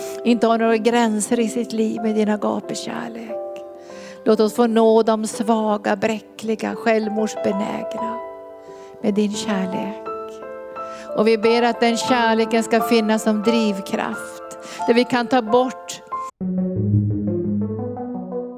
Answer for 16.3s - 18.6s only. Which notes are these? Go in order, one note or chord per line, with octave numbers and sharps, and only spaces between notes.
F#3
F#3
G#2
G#2
G#2
F3
G#2
A3
B3
B3
F#3
B3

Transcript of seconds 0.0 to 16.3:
inte har några gränser i sitt liv med din agape-kärlek. Låt oss få nå de svaga, bräckliga, självmordsbenägna med din kärlek. Och vi ber att den kärleken ska finnas som drivkraft. Där vi kan ta bort